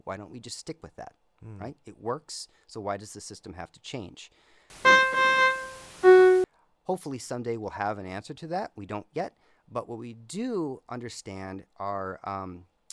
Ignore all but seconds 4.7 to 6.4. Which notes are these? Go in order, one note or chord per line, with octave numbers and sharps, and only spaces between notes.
C5
C5
F#4